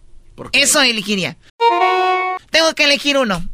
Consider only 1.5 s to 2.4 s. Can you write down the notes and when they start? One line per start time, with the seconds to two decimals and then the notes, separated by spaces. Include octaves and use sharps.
1.61 A#4
1.71 F4
1.80 F#4